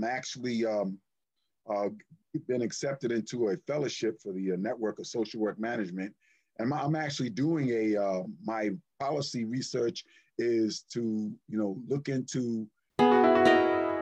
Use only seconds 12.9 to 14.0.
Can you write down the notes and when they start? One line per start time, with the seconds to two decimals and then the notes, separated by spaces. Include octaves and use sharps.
12.99 B3 G#4
13.11 F#4
13.24 E4
13.35 F#4
13.45 E4 A#4 D#5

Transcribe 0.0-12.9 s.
actually um, uh, been accepted into a fellowship for the uh, Network of Social Work Management. And I'm actually doing a, uh, my policy research is to, you know, look into